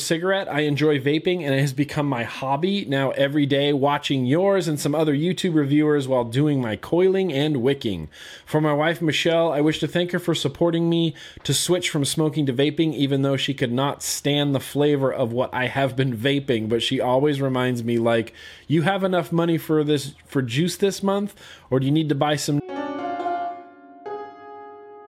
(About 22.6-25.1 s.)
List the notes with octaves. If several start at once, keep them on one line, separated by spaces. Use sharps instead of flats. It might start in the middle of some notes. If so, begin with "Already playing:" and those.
Already playing: F#4
C#4
D4
F4
F4
G#4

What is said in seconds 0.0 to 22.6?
cigarette. I enjoy vaping and it has become my hobby now every day, watching yours and some other YouTube reviewers while doing my coiling and wicking. For my wife, Michelle, I wish to thank her for supporting me to switch from smoking to vaping, even though she could not stand the flavor of what I have been vaping. But she always reminds me, like, you have enough money for this, for juice this month, or do you need to buy some